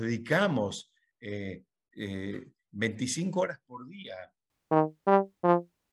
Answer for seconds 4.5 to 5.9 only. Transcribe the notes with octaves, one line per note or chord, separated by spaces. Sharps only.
D#3
G3
F3